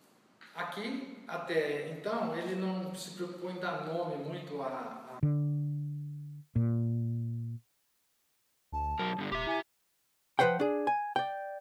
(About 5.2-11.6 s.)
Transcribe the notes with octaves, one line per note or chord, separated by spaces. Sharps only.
D3
A#2
D2 A5
B1 F#3 A#4
G2 D3 G3
D#1 G4 E5 C6
E4 G#5
F3 G#3 B4 C5 F#5 G5
D4 G#4
G#5
D5 G5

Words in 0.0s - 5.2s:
aqui, até então, ele não se preocupou em dar nome muito a,